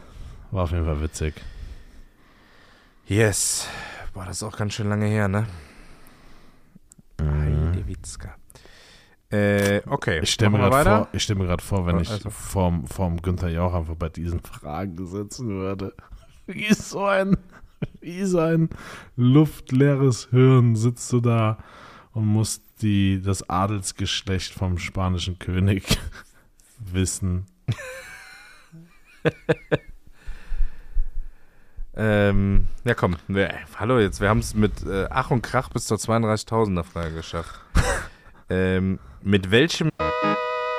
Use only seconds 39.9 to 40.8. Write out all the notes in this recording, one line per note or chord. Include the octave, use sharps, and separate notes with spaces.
D#2 B4 D#5
D#3 G#3 D#4